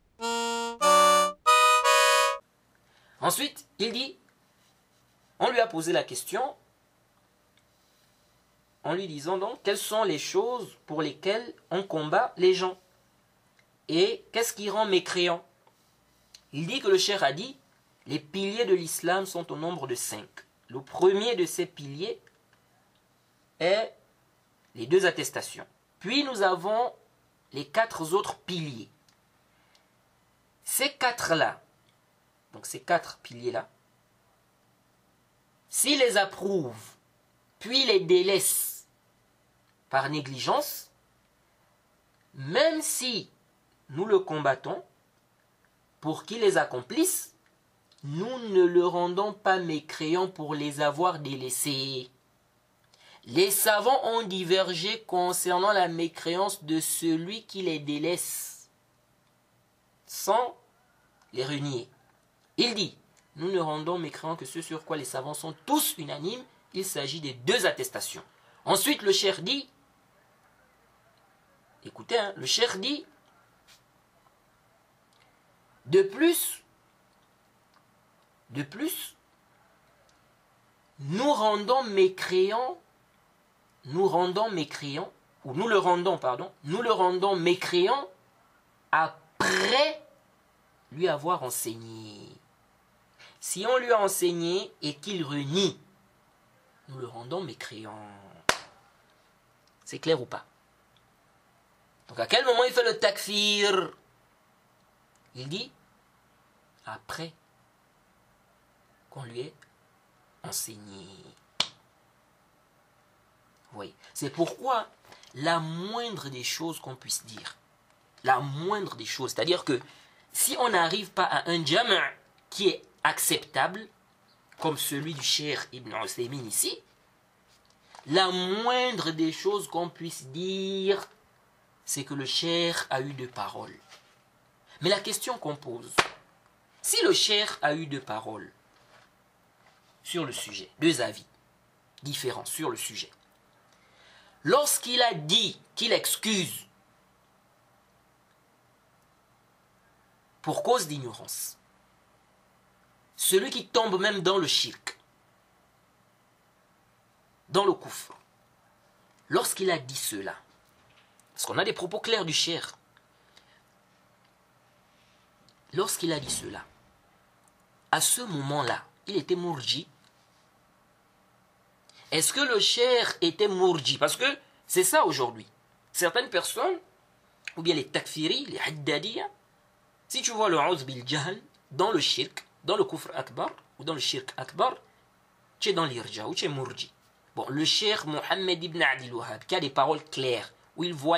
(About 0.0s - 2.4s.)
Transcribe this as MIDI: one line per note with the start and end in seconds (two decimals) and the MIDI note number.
0.22 0.70 58
0.82 1.26 54
0.82 1.26 62
0.82 1.26 74
1.47 1.78 71
1.47 1.78 75
1.47 1.78 87
1.84 2.32 71
1.84 2.32 73
1.84 2.32 75